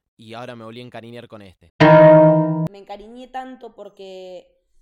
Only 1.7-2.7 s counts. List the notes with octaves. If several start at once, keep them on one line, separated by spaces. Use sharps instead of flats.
D#3 E3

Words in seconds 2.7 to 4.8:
Me encariñé tanto porque